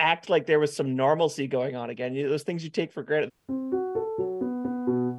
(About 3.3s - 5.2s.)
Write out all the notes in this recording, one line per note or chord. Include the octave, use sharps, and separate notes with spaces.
C4
F#4
A4
F#3
B3
B3
B2